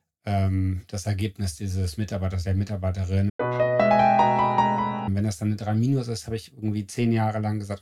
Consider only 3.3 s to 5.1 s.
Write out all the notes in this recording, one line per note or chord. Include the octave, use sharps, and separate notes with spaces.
B2 B4
D#5
G#3 E5
G#5
G5
B2 A#5
B5
G#3 A#5
B5